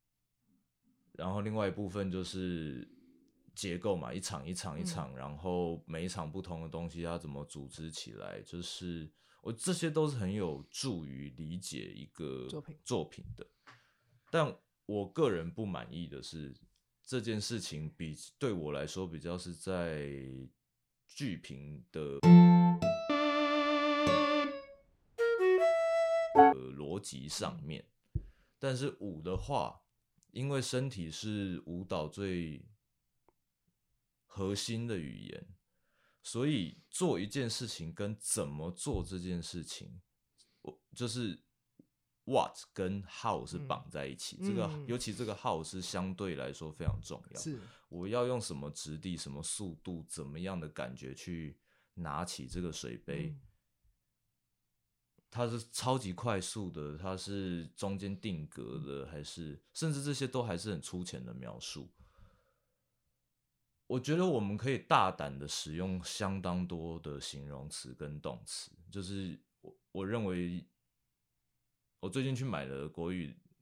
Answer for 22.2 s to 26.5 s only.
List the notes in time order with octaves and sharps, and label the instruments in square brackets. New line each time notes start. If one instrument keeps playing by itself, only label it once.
[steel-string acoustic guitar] F3 A4
E5
[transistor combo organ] D4
[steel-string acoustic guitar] C#5
[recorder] A#4
F#4
E5
[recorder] C#4 [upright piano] A4 F#5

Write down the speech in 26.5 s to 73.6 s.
逻辑上面。但是舞的话，因为身体是舞蹈最核心的语言，所以做一件事情跟怎么做这件事情，我就是。What 跟 How 是绑在一起，嗯、这个、嗯、尤其这个 How 是相对来说非常重要。是，我要用什么质地、什么速度、怎么样的感觉去拿起这个水杯？嗯、它是超级快速的，它是中间定格的，还是甚至这些都还是很粗浅的描述？我觉得我们可以大胆的使用相当多的形容词跟动词，就是我我认为，我最近去买了国语